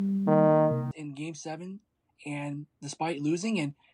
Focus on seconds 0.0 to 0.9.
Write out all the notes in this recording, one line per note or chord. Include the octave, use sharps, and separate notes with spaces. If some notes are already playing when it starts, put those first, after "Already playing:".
Already playing: G3
D#3 A#3
C3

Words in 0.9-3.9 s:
in Game Seven, and despite losing, and